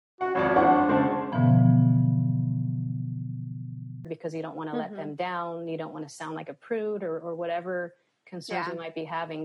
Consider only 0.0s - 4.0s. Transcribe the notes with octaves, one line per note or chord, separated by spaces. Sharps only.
F#4 F#5
G#1 F2 C#5 D5
D4 C5 F#5 C#6
C#3 G#3 C5 A5
G#2 B2 D3 E3 F3 B3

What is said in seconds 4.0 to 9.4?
because you don't want to mm-hmm. let them down. You don't want to sound like a prude or, or whatever concerns yeah. you might be having.